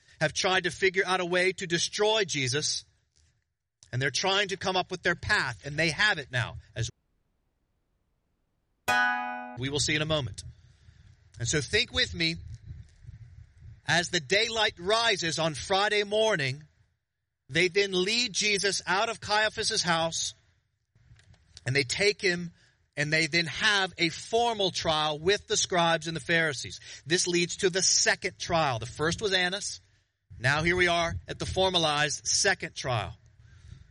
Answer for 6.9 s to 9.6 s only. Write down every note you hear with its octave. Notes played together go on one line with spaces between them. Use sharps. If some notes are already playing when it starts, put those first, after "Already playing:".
B3 B4 D#5 G#5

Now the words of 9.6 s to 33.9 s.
we will see in a moment. And so think with me, as the daylight rises on Friday morning, they then lead Jesus out of Caiaphas' house, and they take him and they then have a formal trial with the scribes and the Pharisees. This leads to the second trial. The first was Annas. Now here we are at the formalized second trial.